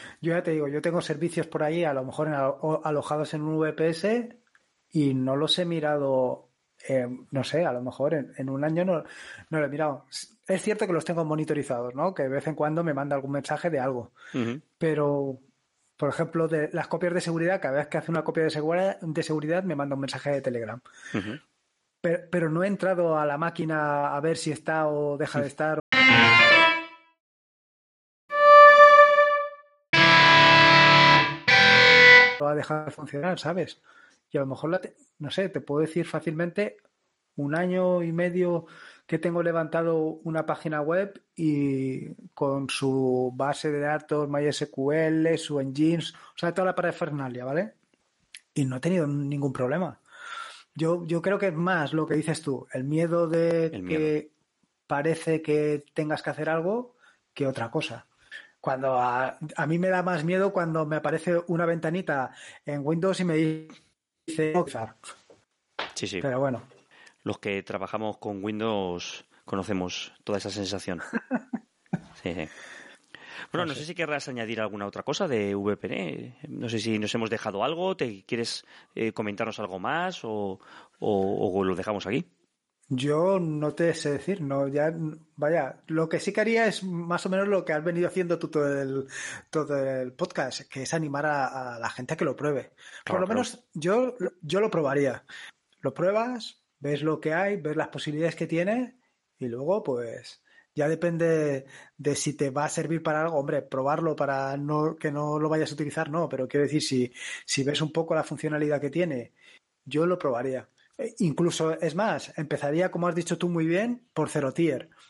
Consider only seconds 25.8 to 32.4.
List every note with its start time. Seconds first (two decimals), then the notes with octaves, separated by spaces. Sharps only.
25.93 C4
26.10 A#2
26.23 F4
26.40 D5
26.52 E4
28.34 D5
29.94 D3 E4
31.48 B3 G5